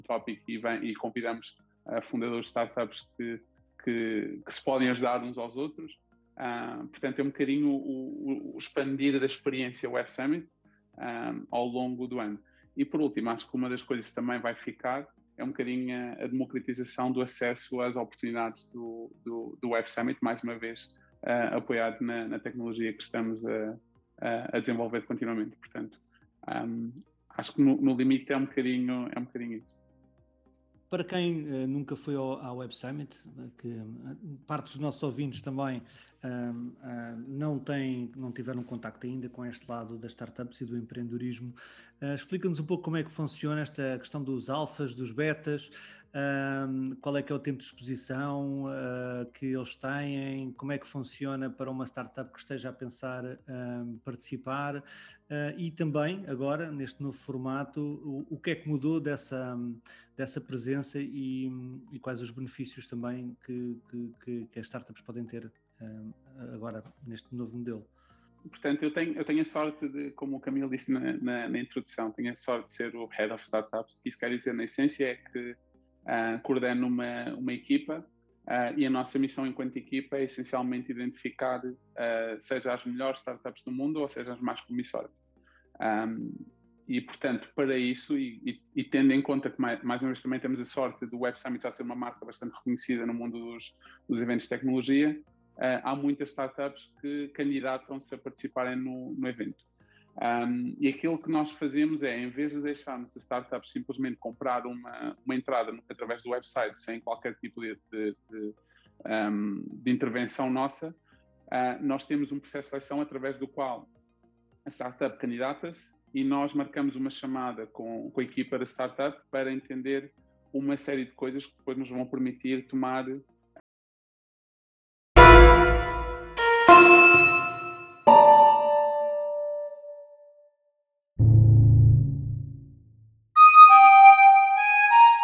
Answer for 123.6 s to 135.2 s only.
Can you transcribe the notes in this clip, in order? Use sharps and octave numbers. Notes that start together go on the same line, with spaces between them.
A1 E3 F4 B4
A#4
F4 E6
D5 A5 A#5
E1 A2 C#3 C#4
D#6
G5
G#5
A#5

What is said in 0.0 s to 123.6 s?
tópico e, e convidamos fundadores de startups que, que, que, se podem ajudar uns aos outros. portanto, é um bocadinho o, o, expandir da experiência Web Summit um, ao longo do ano. E por último, acho que uma das coisas que também vai ficar é um bocadinho a, democratização do acesso às oportunidades do, do, do Web Summit, mais uma vez uh, apoiado na, na, tecnologia que estamos a, a, a desenvolver continuamente. Portanto, um, acho que no, no, limite é um bocadinho, é um bocadinho isso. Para quem uh, nunca foi ao, ao Web Summit, eh, que uh, parte dos nossos ouvintes também uh, não, têm, não tiveram contacto ainda com este lado das startups e do empreendedorismo, explica-nos um pouco como é que funciona esta questão dos alfas, dos betas, um, qual é que é o tempo de exposição uh, que eles têm, como é que funciona para uma startup que esteja a pensar um, participar uh, e também agora neste novo formato o, o, que é que mudou dessa, dessa presença e, e quais os benefícios também que, que, que, as startups podem ter um, agora neste novo modelo. Portanto, eu tenho, eu tenho a sorte de, como o Camilo disse na, na, na introdução, tenho a sorte de ser o Head of Startups. Isso quer dizer, na essência, é que uh, coordeno uma, uma equipa uh, e a nossa missão enquanto equipa é essencialmente identificar uh, seja as melhores startups do mundo ou seja as mais promissoras. Um, e, portanto, para isso, e, e, e, tendo em conta que, mais, mais uma vez, também temos a sorte do Web Summit já ser uma marca bastante reconhecida no mundo dos, dos eventos de tecnologia, uh, há muitas startups que candidatam-se a participarem no, no evento. Um, e aquilo que nós fazemos é, em vez de deixarmos as startups simplesmente comprar uma, uma entrada através do website sem qualquer tipo de, de, de, um, de intervenção nossa, uh, nós temos um processo de seleção através do qual a startup candidata-se e nós marcamos uma chamada com, com a equipa da startup para entender uma série de coisas que depois nos vão permitir tomar uh,